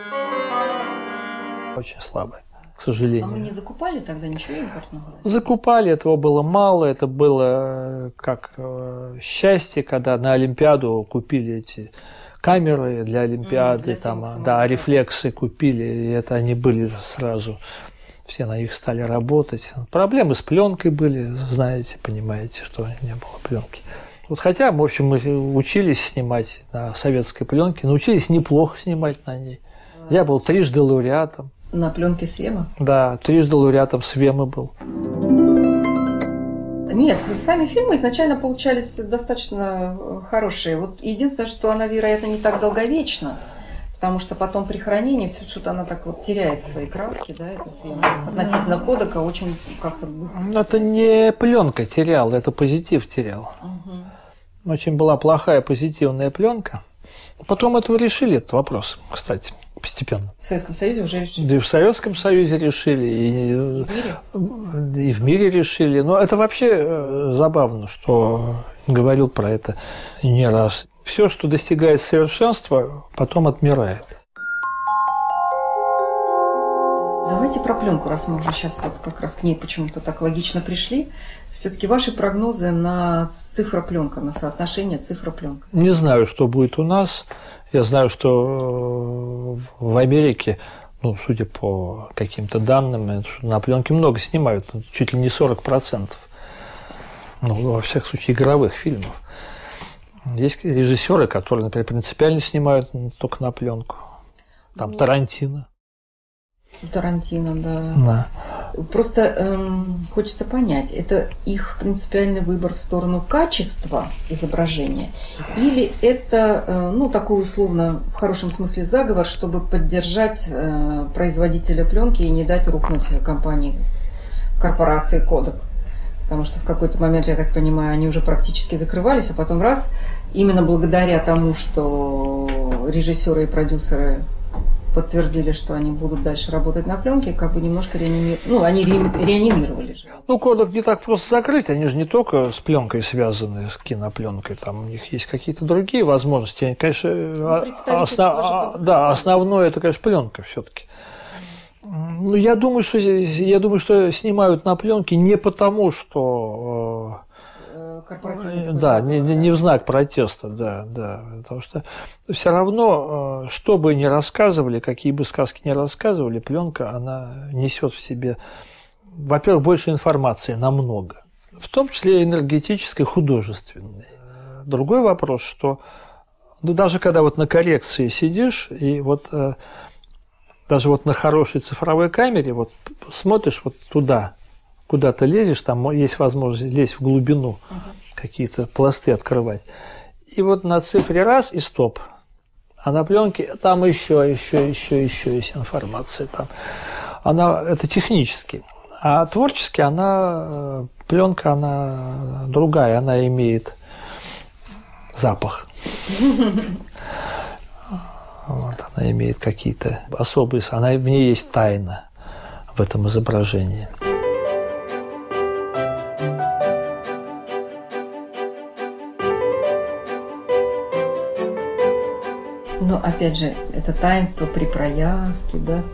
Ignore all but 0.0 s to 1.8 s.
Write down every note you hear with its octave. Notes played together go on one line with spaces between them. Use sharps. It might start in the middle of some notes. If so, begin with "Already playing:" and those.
Already playing: G#3
C#4
G2
C4
E3 B3
C4
B3
G2 A#3
G#3
G2